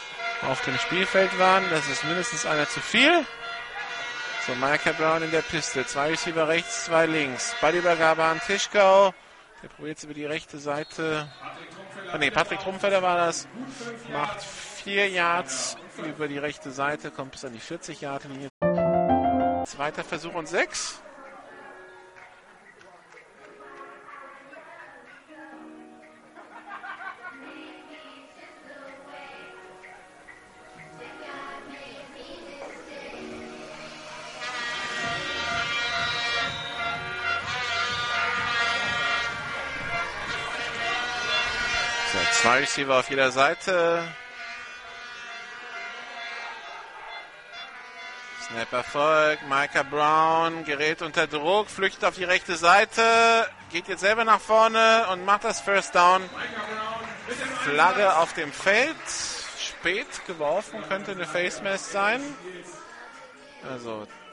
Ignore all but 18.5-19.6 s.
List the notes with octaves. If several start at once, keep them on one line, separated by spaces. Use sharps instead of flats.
F3 D5
E5
F3
F5
F2 G5
F5
C4
F5